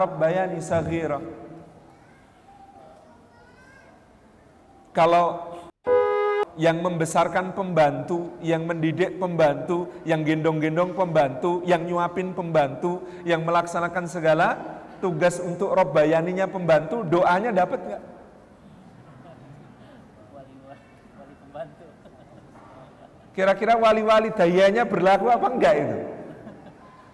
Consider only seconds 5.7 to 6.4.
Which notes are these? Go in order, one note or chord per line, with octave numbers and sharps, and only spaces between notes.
G#4 B4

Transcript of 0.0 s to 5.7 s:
rabbayani saghira. Kalau